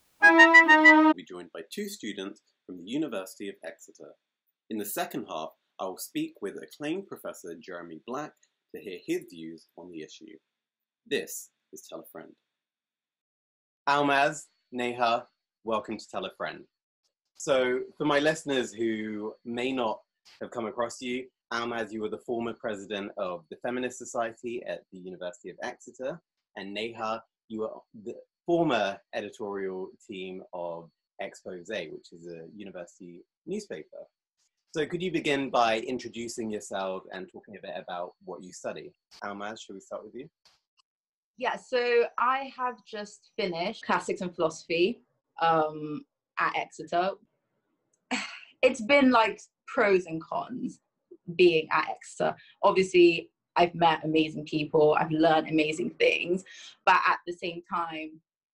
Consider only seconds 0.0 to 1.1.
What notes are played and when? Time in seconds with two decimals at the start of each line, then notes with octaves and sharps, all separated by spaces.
0.23 E4 G#5
0.39 A#5
0.54 B5
0.69 D#4 A#5
0.85 B5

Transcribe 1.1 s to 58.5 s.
be joined by two students from the University of Exeter. In the second half, I will speak with acclaimed Professor Jeremy Black to hear his views on the issue. This is Tell a Friend. Almaz, Neha, welcome to Tell a Friend. So, for my listeners who may not have come across you, Almaz, you were the former president of the Feminist Society at the University of Exeter, and Neha, you were the former editorial team of Exeposé, which is a university newspaper. So, could you begin by introducing yourself and talking a bit about what you study? Almaz, should we start with you? Yeah, so I have just finished classics and philosophy um, at Exeter. It's been like pros and cons being at Exeter. Obviously, I've met amazing people, I've learned amazing things, but at the same time,